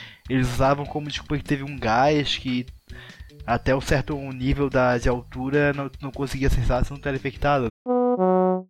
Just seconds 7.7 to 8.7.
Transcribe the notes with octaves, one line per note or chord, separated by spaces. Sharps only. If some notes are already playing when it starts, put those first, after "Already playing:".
B3
F#3